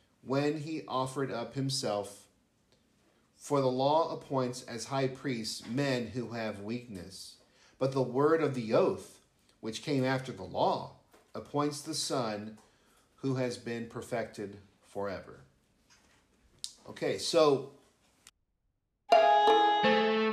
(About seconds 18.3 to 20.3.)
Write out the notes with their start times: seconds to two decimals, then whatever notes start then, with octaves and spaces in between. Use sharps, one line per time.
19.12 G#4 E5 F5 G#5
19.47 E4 A4
19.84 A3 C5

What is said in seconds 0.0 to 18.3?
when he offered up himself. For the law appoints as high priests men who have weakness. But the word of the oath, which came after the law, appoints the Son who has been perfected forever. Okay, so